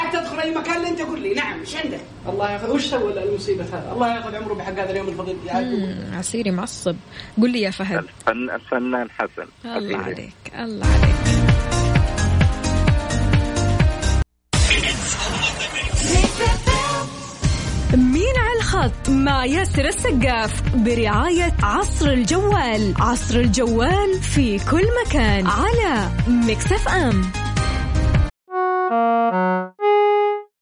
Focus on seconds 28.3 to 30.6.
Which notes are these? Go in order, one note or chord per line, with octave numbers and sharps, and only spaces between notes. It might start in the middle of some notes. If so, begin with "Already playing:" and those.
F#4
A#3
F#3
G#4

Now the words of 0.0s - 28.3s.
عاد تدخل أي مكان اللي أنت قول لي. نعم إيش عندك؟ الله ياخذ. وش سوى المصيبة هذا؟ الله ياخذ عمره بحق هذا اليوم الفضيل. يا عسيري معصب. قل لي يا فهد. الفن الفنان حسن. الله. عليك الله عليك. الخط مع ياسر السقاف برعاية عصر الجوال. عصر الجوال في كل مكان على مكسف أم